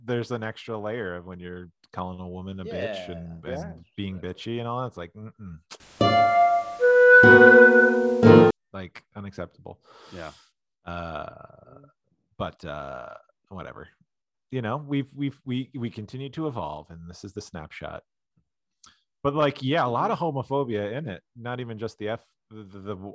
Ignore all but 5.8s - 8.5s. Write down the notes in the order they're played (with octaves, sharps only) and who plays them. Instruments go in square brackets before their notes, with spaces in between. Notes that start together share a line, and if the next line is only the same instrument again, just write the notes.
[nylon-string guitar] D5 [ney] F5
[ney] B4
[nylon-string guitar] A#3 B3 F#4
[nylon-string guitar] D#3 F3 A#3 [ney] A4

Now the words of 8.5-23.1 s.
like unacceptable. yeah. uh but uh whatever you know we've we've we we continue to evolve and this is the snapshot but like yeah a lot of homophobia in it not even just the f the, the, the